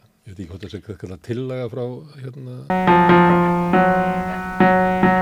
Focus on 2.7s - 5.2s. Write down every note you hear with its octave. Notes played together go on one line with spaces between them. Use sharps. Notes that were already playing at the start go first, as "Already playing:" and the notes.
Already playing: F#3
F3
F3
F3
F#3
F#3
F#3